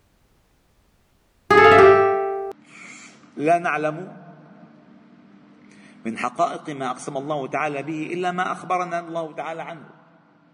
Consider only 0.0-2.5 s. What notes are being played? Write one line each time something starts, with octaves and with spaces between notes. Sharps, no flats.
G#4
A4
F5
E5
G4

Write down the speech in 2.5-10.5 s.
لا نعلم من حقائق ما أقسم الله تعالى به إلا ما أخبرنا الله تعالى عنه.